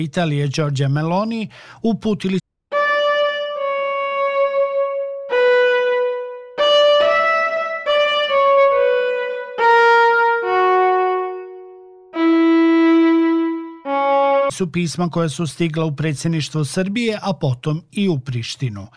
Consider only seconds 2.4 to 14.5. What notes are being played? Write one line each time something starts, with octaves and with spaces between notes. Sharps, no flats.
D5
C#5
B4
D5
E5
D5
C#5
B4
A#4
F#4
E4
C#4